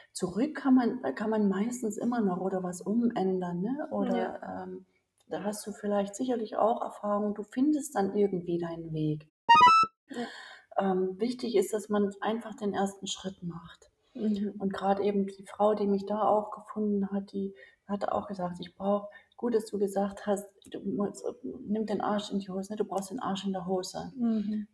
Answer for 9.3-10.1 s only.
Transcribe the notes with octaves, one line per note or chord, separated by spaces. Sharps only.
A#5
D#6
B5
E6